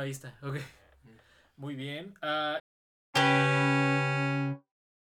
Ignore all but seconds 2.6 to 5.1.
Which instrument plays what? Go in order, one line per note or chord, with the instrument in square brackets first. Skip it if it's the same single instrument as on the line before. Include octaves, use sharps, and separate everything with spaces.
[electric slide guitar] C#3 [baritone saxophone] C#4 [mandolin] G4 B4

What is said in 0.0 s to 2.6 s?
ahí está. Ok. Muy bien. Ah,